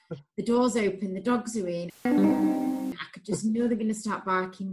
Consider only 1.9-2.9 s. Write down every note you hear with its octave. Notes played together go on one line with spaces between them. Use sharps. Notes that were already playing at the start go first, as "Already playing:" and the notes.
B3
D4
G3
D#4
C4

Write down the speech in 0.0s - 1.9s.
the door's open, the dogs are in.